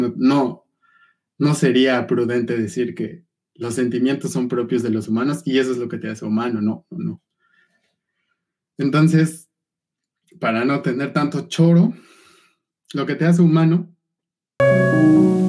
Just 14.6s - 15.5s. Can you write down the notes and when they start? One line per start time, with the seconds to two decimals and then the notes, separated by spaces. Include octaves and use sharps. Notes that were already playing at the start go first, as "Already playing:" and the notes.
Already playing: C3 C#5
14.71 F#3
14.92 D#3
15.16 F#3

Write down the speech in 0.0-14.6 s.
no, no sería prudente decir que los sentimientos son propios de los humanos y eso es lo que te hace humano, no, no. Entonces, para no tener tanto choro, lo que te hace humano